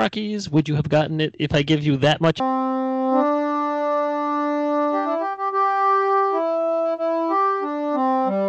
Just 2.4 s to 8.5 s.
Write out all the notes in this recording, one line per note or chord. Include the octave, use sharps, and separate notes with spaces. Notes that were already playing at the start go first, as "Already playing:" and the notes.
Already playing: C4
D4
G4
E4
G4
G4
G4
E4
E4
G4
D4
C4
G3